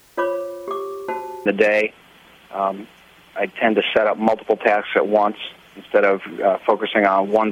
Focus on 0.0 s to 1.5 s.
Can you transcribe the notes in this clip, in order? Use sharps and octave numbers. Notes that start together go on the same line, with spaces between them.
F4 C5 C#5 B5 D6
G4 D6
F#4 C5 A5